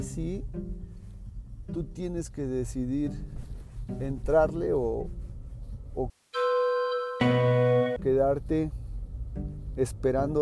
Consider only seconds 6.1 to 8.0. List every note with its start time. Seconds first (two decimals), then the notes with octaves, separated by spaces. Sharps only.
6.34 B4 C6 E6 G6
7.21 B2 B3 B4 D#5 F#5 C#6